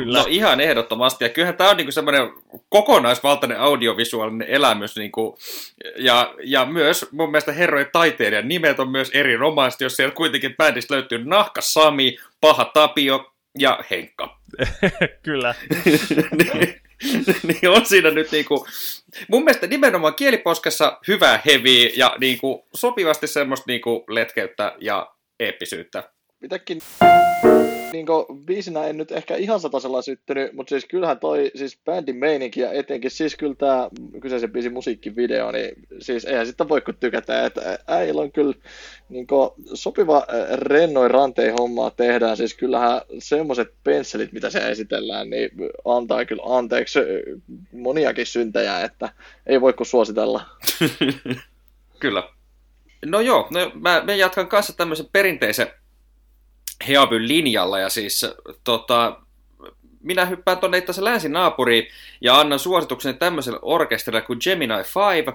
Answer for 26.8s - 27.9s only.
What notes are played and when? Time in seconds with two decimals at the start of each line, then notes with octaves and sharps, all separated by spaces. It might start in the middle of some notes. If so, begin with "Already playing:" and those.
27.01 F3 F5
27.43 A#3 D#4 F#4 A4